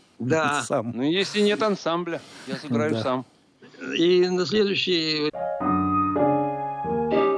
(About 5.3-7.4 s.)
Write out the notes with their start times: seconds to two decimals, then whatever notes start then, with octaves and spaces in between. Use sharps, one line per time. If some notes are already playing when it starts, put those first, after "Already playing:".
5.33 C#5 D#5 F5 G#5
5.60 F#2 D3 D#6
6.15 C#3 D4 G#4 G#5
6.84 D#2 A#3
7.11 G3 C#4 D#4 G4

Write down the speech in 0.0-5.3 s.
Да. Сам. Ну, если нет ансамбля, я сыграю Да. сам. И на следующей